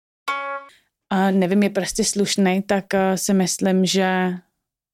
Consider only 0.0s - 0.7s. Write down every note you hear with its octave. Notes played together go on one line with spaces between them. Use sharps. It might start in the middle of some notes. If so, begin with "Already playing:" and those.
C#4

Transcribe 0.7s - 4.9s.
a nevím, je prostě slušný, tak eh, si myslím, že